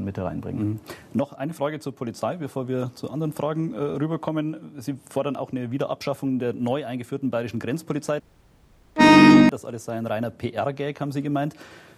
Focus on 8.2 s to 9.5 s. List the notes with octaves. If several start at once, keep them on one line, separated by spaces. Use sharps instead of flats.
G1 D#4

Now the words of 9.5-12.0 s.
Das alles sei ein reiner PR-Gag, haben Sie gemeint.